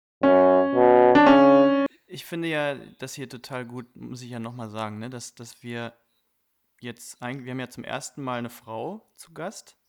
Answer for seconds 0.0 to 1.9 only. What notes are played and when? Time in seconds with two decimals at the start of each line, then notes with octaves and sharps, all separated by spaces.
0.23 F#2 C#4
0.75 B2
1.15 D4
1.26 C#3 C#4